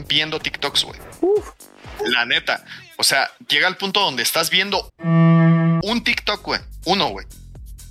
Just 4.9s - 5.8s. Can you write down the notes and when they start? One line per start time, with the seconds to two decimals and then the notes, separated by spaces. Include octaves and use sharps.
5.03 E3